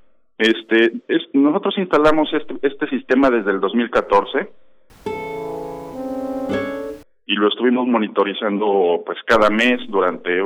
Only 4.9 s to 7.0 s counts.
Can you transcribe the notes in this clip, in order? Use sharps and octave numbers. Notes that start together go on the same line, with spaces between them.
C#3 E3 A4
E3 G#3 C4 C#4
D4 A4 C#5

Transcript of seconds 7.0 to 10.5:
y lo estuvimos monitorizando pues cada mes durante